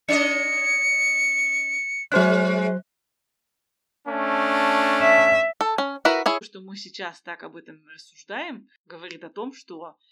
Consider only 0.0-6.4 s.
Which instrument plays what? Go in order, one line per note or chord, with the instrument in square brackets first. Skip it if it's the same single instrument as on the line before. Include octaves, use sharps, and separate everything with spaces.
[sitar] C#4 D#5 [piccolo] C#7
[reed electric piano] F#3 C5 F#6 [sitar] G#3 C#4
[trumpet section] A3 C#4 D4
[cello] E5
[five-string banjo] A4
C#4
E4 F#4 A#4 B4
E4 G#4 C#5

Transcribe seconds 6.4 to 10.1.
что мы сейчас так об этом рассуждаем, говорит о том, что